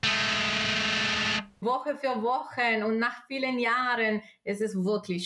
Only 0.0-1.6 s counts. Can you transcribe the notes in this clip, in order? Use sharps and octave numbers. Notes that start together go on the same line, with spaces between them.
G#3 A3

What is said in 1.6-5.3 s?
Woche für Woche und nach vielen Jahren. Es ist wirklich